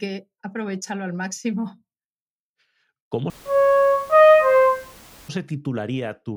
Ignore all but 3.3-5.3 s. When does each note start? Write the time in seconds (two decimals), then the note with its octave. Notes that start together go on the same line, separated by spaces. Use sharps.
3.48 C#5
4.12 D#5
4.43 C5